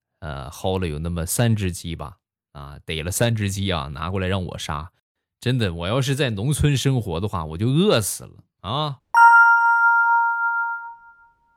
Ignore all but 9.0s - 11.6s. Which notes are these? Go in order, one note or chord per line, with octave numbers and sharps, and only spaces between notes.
A#5 F6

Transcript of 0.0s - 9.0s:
呃，薅了有那么三只鸡吧，啊，逮了三只鸡啊，拿过来让我杀。真的，我要是在农村生活的话，我就饿死了啊！